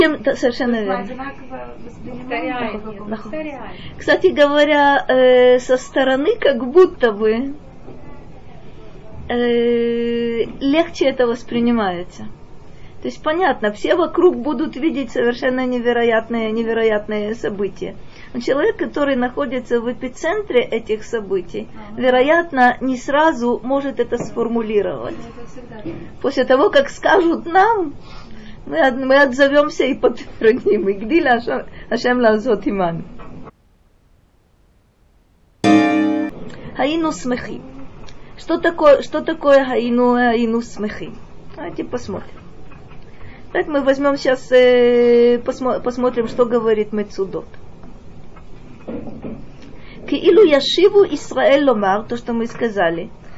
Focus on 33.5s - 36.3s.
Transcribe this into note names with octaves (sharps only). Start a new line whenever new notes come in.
G#3 C#4 D#4 A4 D5 F5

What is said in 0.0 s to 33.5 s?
Тем, да, совершенно верно. Повторяем. Кстати говоря, э, со стороны как будто бы э, легче это воспринимается. То есть понятно, все вокруг будут видеть совершенно невероятные, невероятные события. Но человек, который находится в эпицентре этих событий, вероятно, не сразу может это сформулировать. После того, как скажут нам, мы, мы отзовемся и подтвердим. Игдила Ашем Лазот Иман.